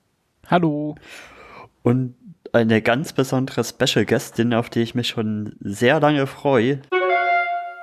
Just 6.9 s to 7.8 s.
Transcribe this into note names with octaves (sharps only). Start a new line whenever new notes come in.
F#4
C#5
F5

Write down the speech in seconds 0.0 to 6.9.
Hallo. Und eine ganz besondere Special Guestin, auf die ich mich schon sehr lange freue.